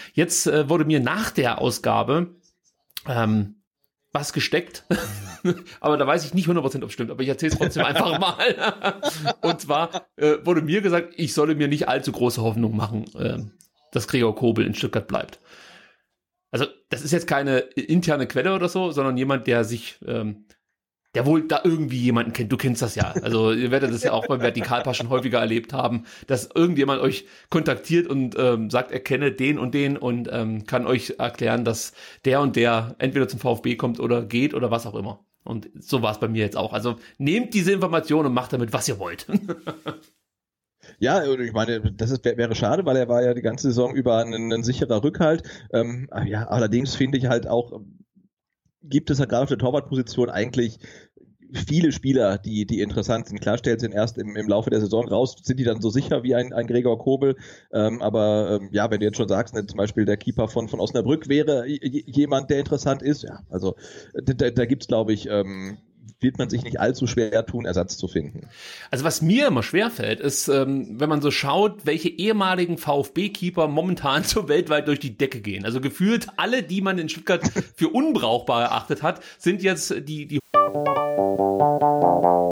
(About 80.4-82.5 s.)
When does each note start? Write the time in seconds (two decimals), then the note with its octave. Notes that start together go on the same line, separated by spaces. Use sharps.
80.54 G2 D5
80.75 D3
80.86 C#5
80.96 D3 D5
81.18 G2
81.39 G2
81.60 D3
81.81 D3
82.02 F2
82.23 F2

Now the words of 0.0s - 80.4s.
Jetzt äh, wurde mir nach der Ausgabe ähm, was gesteckt. aber da weiß ich nicht 100% ob es stimmt, aber ich erzähle es trotzdem einfach mal. Und zwar äh, wurde mir gesagt, ich solle mir nicht allzu große Hoffnung machen, äh, dass Gregor Kobel in Stuttgart bleibt. Also das ist jetzt keine interne Quelle oder so, sondern jemand, der sich ähm, der wohl da irgendwie jemanden kennt. Du kennst das ja. Also ihr werdet das ja auch beim Vertikalpass schon häufiger erlebt haben, dass irgendjemand euch kontaktiert und ähm, sagt, er kenne den und den und ähm, kann euch erklären, dass der und der entweder zum VfB kommt oder geht oder was auch immer. Und so war es bei mir jetzt auch. Also nehmt diese Information und macht damit, was ihr wollt. Ja, ich meine, das ist, wäre schade, weil er war ja die ganze Saison über ein, ein sicherer Rückhalt. Ähm, ja, allerdings finde ich halt auch, gibt es ja gerade auf der Torwartposition eigentlich viele Spieler, die, die interessant sind. Klar stellt sind erst im, im Laufe der Saison raus, sind die dann so sicher wie ein, ein Gregor Kobel. Ähm, aber ähm, ja, wenn du jetzt schon sagst, ne, zum Beispiel der Keeper von, von Osnabrück wäre jemand, der interessant ist, ja, also da, da gibt's glaube ich, ähm, wird man sich nicht allzu schwer tun, Ersatz zu finden. Also was mir immer schwer fällt, ist, ähm, wenn man so schaut, welche ehemaligen VfB-Keeper momentan so weltweit durch die Decke gehen. Also gefühlt alle, die man in Stuttgart für unbrauchbar erachtet hat, sind jetzt die, die